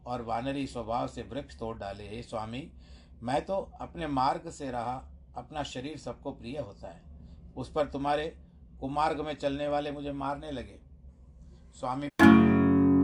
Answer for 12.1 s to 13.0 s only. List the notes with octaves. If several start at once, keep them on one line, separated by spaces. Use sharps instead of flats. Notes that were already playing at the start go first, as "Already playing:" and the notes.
F#2 C#3 A3 C#4 E4